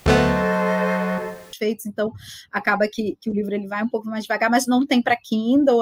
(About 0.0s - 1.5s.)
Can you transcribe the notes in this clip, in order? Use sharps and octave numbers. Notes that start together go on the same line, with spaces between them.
D2 F#3 A3 B3 A4 C5 D#5